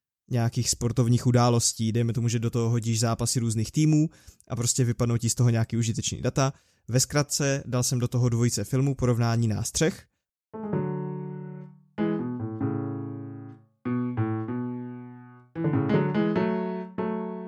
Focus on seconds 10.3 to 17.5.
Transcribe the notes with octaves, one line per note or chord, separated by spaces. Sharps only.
A3
G#3
D3 F#3
E3 G#3
B2
A2
A2 C#3
B2
A2
B2
E3
D3
A2 C#3
G#3
D3 F#3
E3 G#3
F#3 A3
F#3 A3